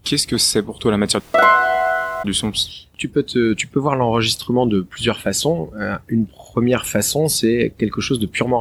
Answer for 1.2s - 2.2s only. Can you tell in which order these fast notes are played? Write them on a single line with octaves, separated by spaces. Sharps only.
E5 F#5 C6